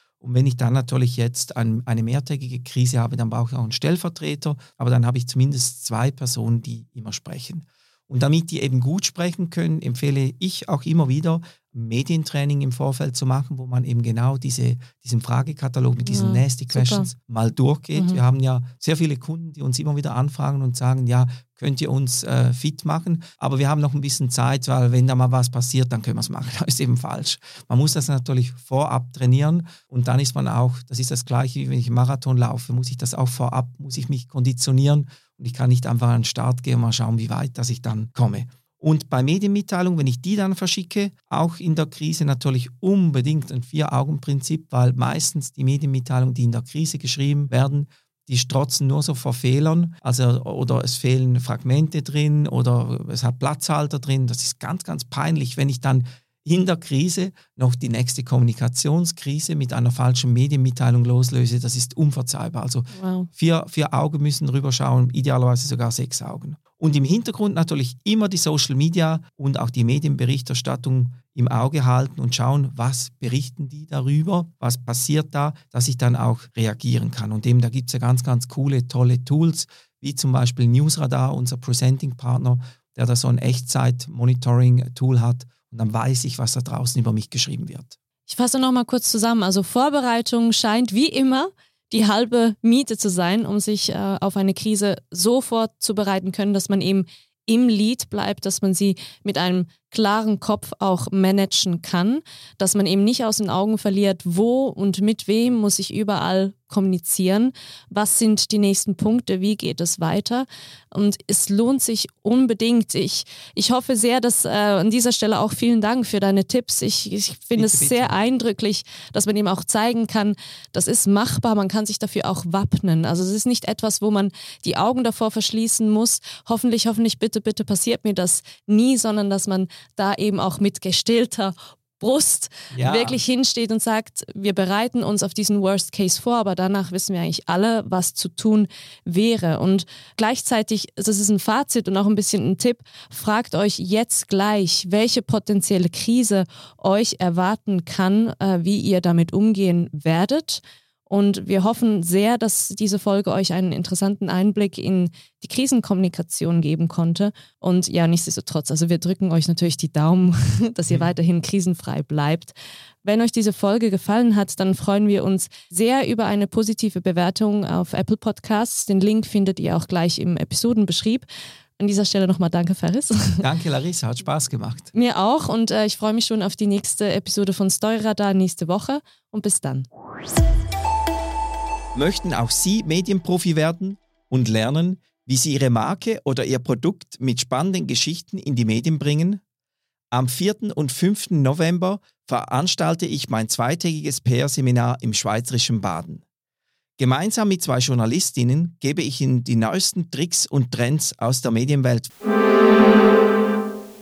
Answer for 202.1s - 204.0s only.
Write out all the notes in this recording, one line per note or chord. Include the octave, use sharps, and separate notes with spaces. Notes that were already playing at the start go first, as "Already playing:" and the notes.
G#3 A3 B3 C4 G4 A4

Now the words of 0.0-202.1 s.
Und wenn ich dann natürlich jetzt ein, eine mehrtägige Krise habe, dann brauche ich auch einen Stellvertreter, aber dann habe ich zumindest zwei Personen, die immer sprechen. Und damit die eben gut sprechen können, empfehle ich auch immer wieder, Medientraining im Vorfeld zu machen, wo man eben genau diese, diesen Fragekatalog mit diesen ja, Nasty Questions super. mal durchgeht. Mhm. Wir haben ja sehr viele Kunden, die uns immer wieder anfragen und sagen, ja, könnt ihr uns äh, fit machen? Aber wir haben noch ein bisschen Zeit, weil wenn da mal was passiert, dann können wir es machen. Das ist eben falsch. Man muss das natürlich vorab trainieren und dann ist man auch, das ist das Gleiche, wie wenn ich Marathon laufe, muss ich das auch vorab, muss ich mich konditionieren und ich kann nicht einfach an den Start gehen und mal schauen, wie weit dass ich dann komme. Und bei Medienmitteilungen, wenn ich die dann verschicke, auch in der Krise natürlich unbedingt ein Vier-Augen-Prinzip, weil meistens die Medienmitteilungen, die in der Krise geschrieben werden, die strotzen nur so vor Fehlern, also oder es fehlen Fragmente drin oder es hat Platzhalter drin. Das ist ganz, ganz peinlich, wenn ich dann in der Krise noch die nächste Kommunikationskrise mit einer falschen Medienmitteilung loslöse, das ist unverzeihbar. Also wow. vier, vier Augen müssen drüber schauen, idealerweise sogar sechs Augen. Und im Hintergrund natürlich immer die Social Media und auch die Medienberichterstattung im Auge halten und schauen, was berichten die darüber, was passiert da, dass ich dann auch reagieren kann. Und eben da gibt es ja ganz, ganz coole, tolle Tools, wie zum Beispiel Newsradar, unser Presenting-Partner, der da so ein Echtzeit-Monitoring-Tool hat und dann weiß ich, was da draußen über mich geschrieben wird. Ich fasse noch mal kurz zusammen. Also Vorbereitung scheint wie immer die halbe Miete zu sein, um sich äh, auf eine Krise so vorzubereiten können, dass man eben im Lied bleibt, dass man sie mit einem klaren Kopf auch managen kann, dass man eben nicht aus den Augen verliert, wo und mit wem muss ich überall kommunizieren, was sind die nächsten Punkte, wie geht es weiter und es lohnt sich unbedingt. Ich, ich hoffe sehr, dass äh, an dieser Stelle auch vielen Dank für deine Tipps. Ich, ich finde es sehr eindrücklich, dass man eben auch zeigen kann, das ist machbar, man kann sich dafür auch wappnen. Also es ist nicht etwas, wo man die Augen davor verschließen muss. Hoffentlich, hoffentlich, bitte, bitte passiert mir das nie, sondern dass man da eben auch mit gestillter Brust ja. wirklich hinsteht und sagt, wir bereiten uns auf diesen Worst Case vor, aber danach wissen wir eigentlich alle, was zu tun wäre. Und gleichzeitig, das ist ein Fazit und auch ein bisschen ein Tipp, fragt euch jetzt gleich, welche potenzielle Krise euch erwarten kann, äh, wie ihr damit umgehen werdet. Und wir hoffen sehr, dass diese Folge euch einen interessanten Einblick in die Krisenkommunikation geben konnte. Und ja, nichtsdestotrotz, also wir drücken euch natürlich die Daumen, dass ihr mhm. weiterhin krisenfrei bleibt. Wenn euch diese Folge gefallen hat, dann freuen wir uns sehr über eine positive Bewertung auf Apple Podcasts. Den Link findet ihr auch gleich im Episodenbeschrieb. An dieser Stelle nochmal danke, Ferris. Danke, Larissa, hat Spaß gemacht. Mir auch und äh, ich freue mich schon auf die nächste Episode von Steuerradar nächste Woche und bis dann. Möchten auch Sie Medienprofi werden und lernen, wie Sie Ihre Marke oder Ihr Produkt mit spannenden Geschichten in die Medien bringen? Am 4. und 5. November veranstalte ich mein zweitägiges PR-Seminar im schweizerischen Baden. Gemeinsam mit zwei Journalistinnen gebe ich Ihnen die neuesten Tricks und Trends aus der Medienwelt